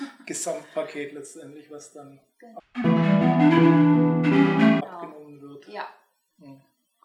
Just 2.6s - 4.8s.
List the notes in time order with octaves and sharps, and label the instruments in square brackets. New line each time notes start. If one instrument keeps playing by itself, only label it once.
[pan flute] B3
[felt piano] E3 [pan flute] A3
[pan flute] G3
[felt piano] E3 [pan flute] B3
[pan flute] D4
E4
[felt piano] E3 [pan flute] D4
[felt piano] B3
[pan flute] D4
[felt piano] G3 [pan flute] C#4
[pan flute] A3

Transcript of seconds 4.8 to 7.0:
abgenommen wird. Ja,